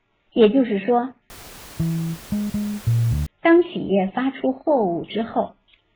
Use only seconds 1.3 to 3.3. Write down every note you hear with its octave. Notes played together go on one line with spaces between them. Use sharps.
E3
G#3
G#3
A#2
D2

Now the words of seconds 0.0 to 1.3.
也就是说，